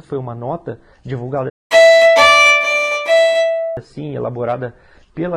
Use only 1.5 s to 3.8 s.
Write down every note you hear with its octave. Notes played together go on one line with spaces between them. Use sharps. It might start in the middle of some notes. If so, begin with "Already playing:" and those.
E5
D5
D5
E5